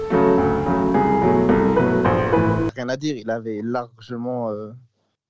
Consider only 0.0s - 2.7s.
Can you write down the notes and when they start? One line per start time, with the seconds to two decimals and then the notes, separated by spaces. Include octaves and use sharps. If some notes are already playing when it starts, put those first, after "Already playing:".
Already playing: A4
0.10 C#3 F#3 A3
0.38 D2
0.66 C#3 F#3 A3
0.94 C2 G#4
1.22 B2 F#3 A3
1.49 C2 A4
1.76 B2 F#3 A3 B4
2.05 A#1 C5
2.33 A2 E3 B4